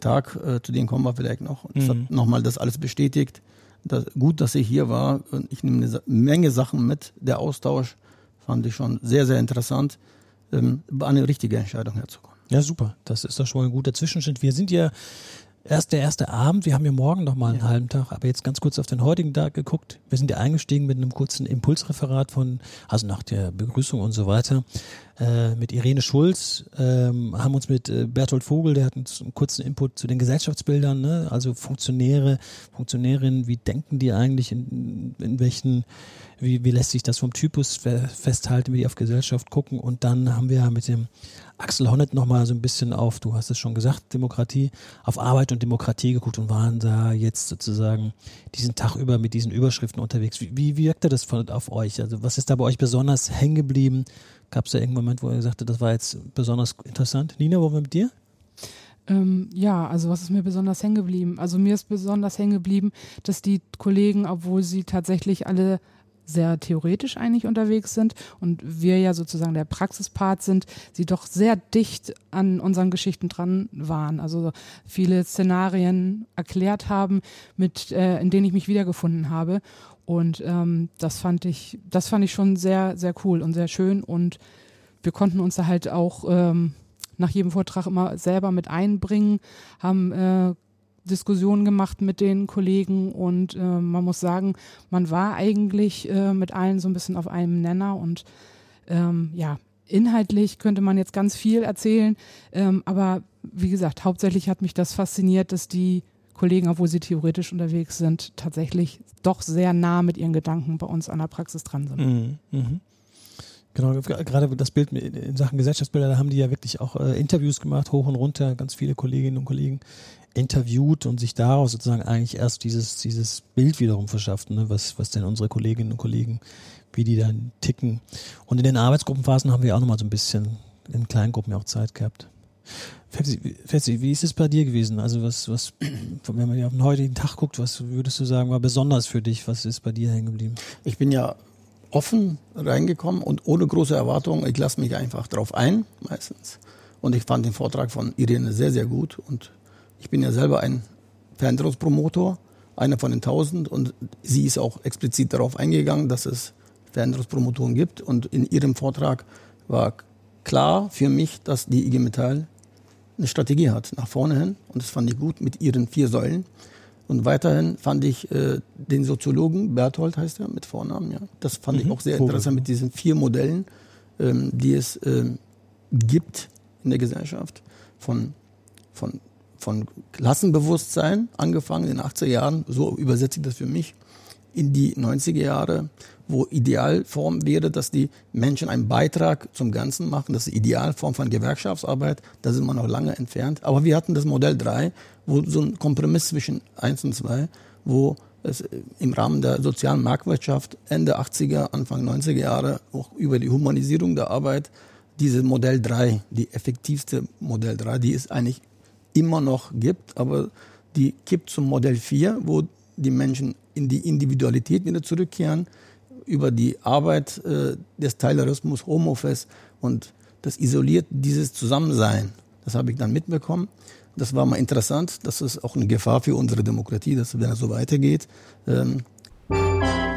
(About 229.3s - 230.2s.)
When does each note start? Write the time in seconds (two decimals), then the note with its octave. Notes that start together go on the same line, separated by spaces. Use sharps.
229.49 A1 F#2 G4 A5 D7
229.80 A#1 C4 E5 B5 C6 G#6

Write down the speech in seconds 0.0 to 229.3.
Tag, äh, zu dem kommen wir vielleicht noch, das mhm. hat nochmal das alles bestätigt. Das, gut, dass ich hier war ich nehme eine Menge Sachen mit. Der Austausch fand ich schon sehr, sehr interessant ähm, eine richtige Entscheidung herzukommen. Ja, super. Das ist doch schon mal ein guter Zwischenschritt. Wir sind ja erst der erste Abend. Wir haben ja morgen noch mal einen ja. halben Tag, aber jetzt ganz kurz auf den heutigen Tag geguckt. Wir sind ja eingestiegen mit einem kurzen Impulsreferat von, also nach der Begrüßung und so weiter, äh, mit Irene Schulz, ähm, haben uns mit äh, Bertolt Vogel, der hat uns einen kurzen Input zu den Gesellschaftsbildern, ne? also Funktionäre, Funktionärinnen, wie denken die eigentlich, in, in welchen wie, wie lässt sich das vom Typus festhalten, wie die auf Gesellschaft gucken. Und dann haben wir mit dem Axel Honneth nochmal so ein bisschen auf, du hast es schon gesagt, Demokratie, auf Arbeit und Demokratie geguckt und waren da jetzt sozusagen diesen Tag über mit diesen Überschriften unterwegs. Wie, wie wirkte das von, auf euch? Also was ist da bei euch besonders hängen geblieben? Gab es da irgendeinen Moment, wo ihr sagte, das war jetzt besonders interessant? Nina, wollen wir mit dir? Ähm, ja, also was ist mir besonders hängen geblieben? Also mir ist besonders hängen geblieben, dass die Kollegen, obwohl sie tatsächlich alle sehr theoretisch eigentlich unterwegs sind und wir ja sozusagen der Praxispart sind, sie doch sehr dicht an unseren Geschichten dran waren. Also viele Szenarien erklärt haben, mit äh, in denen ich mich wiedergefunden habe. Und ähm, das fand ich, das fand ich schon sehr, sehr cool und sehr schön. Und wir konnten uns da halt auch ähm, nach jedem Vortrag immer selber mit einbringen, haben äh, Diskussionen gemacht mit den Kollegen und äh, man muss sagen, man war eigentlich äh, mit allen so ein bisschen auf einem Nenner und ähm, ja, inhaltlich könnte man jetzt ganz viel erzählen, ähm, aber wie gesagt, hauptsächlich hat mich das fasziniert, dass die Kollegen, obwohl sie theoretisch unterwegs sind, tatsächlich doch sehr nah mit ihren Gedanken bei uns an der Praxis dran sind. Mhm. Mhm. Genau, gerade das Bild in Sachen Gesellschaftsbilder, da haben die ja wirklich auch äh, Interviews gemacht, hoch und runter, ganz viele Kolleginnen und Kollegen interviewt und sich daraus sozusagen eigentlich erst dieses, dieses Bild wiederum verschafft, ne, was, was denn unsere Kolleginnen und Kollegen, wie die dann ticken. Und in den Arbeitsgruppenphasen haben wir auch nochmal so ein bisschen in Kleingruppen auch Zeit gehabt. Fetzi, wie ist es bei dir gewesen? Also was, was, wenn man ja auf den heutigen Tag guckt, was würdest du sagen, war besonders für dich? Was ist bei dir hängen geblieben? Ich bin ja offen reingekommen und ohne große Erwartungen. Ich lasse mich einfach drauf ein, meistens. Und ich fand den Vortrag von Irene sehr, sehr gut. Und ich bin ja selber ein Veränderungspromotor, einer von den tausend. Und sie ist auch explizit darauf eingegangen, dass es Veränderungspromotoren gibt. Und in ihrem Vortrag war klar für mich, dass die IG Metall eine Strategie hat nach vorne hin. Und das fand ich gut mit ihren vier Säulen. Und weiterhin fand ich äh, den Soziologen, Berthold heißt er mit Vornamen, ja. Das fand mhm. ich auch sehr interessant mit diesen vier Modellen, ähm, die es ähm, gibt in der Gesellschaft. Von, von, von Klassenbewusstsein angefangen in den 80er Jahren, so übersetze ich das für mich, in die 90er Jahre, wo Idealform wäre, dass die Menschen einen Beitrag zum Ganzen machen. Das ist Idealform von Gewerkschaftsarbeit. Da sind wir noch lange entfernt. Aber wir hatten das Modell 3, wo so ein Kompromiss zwischen 1 und 2, wo es im Rahmen der sozialen Marktwirtschaft Ende 80er, Anfang 90er Jahre auch über die Humanisierung der Arbeit diese Modell 3, die effektivste Modell 3, die es eigentlich immer noch gibt, aber die kippt zum Modell 4, wo die Menschen in die Individualität wieder zurückkehren, über die Arbeit äh, des Taylorismus, Homeoffice und das isoliert dieses Zusammensein. Das habe ich dann mitbekommen. Das war mal interessant. Das ist auch eine Gefahr für unsere Demokratie, dass wenn es so weitergeht, ähm,